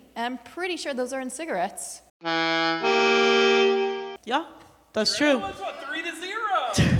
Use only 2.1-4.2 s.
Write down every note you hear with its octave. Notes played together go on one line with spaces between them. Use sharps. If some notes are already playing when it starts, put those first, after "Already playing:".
E3
A#3 G4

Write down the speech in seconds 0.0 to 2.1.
and I'm pretty sure those are in cigarettes.